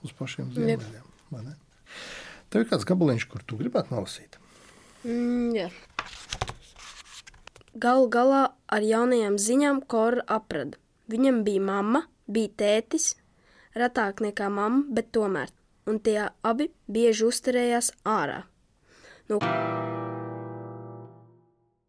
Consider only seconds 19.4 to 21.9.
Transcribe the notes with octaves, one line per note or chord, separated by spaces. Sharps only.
A#2 E3 G3